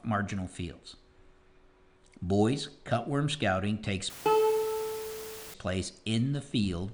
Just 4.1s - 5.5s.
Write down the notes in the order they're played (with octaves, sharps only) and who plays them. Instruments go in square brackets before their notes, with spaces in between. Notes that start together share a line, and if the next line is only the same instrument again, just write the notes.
[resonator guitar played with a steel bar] A4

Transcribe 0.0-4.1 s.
marginal fields. Boys, cutworm scouting takes